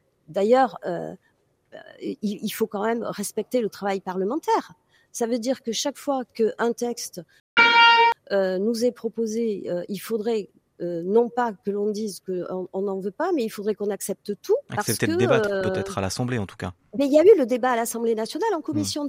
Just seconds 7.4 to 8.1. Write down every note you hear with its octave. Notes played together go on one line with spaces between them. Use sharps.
A#4